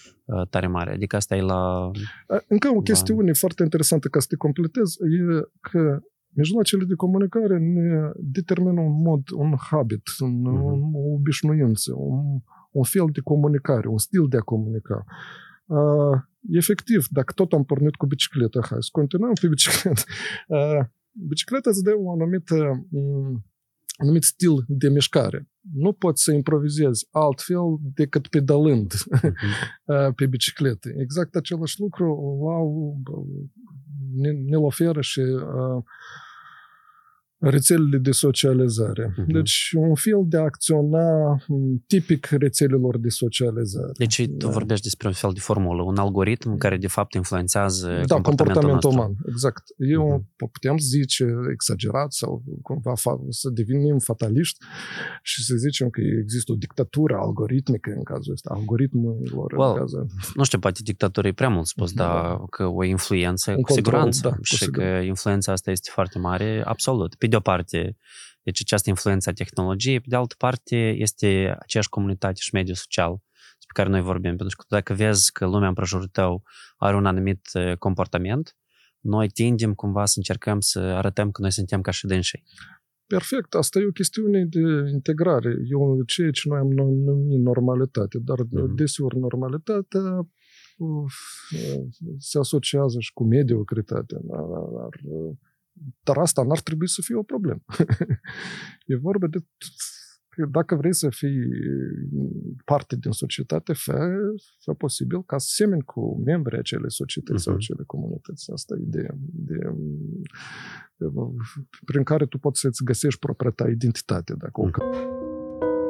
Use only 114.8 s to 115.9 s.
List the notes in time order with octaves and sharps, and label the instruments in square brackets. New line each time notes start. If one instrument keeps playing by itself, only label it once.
[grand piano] B3 [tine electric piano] C5
[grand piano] D#4
[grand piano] D#4 [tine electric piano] B4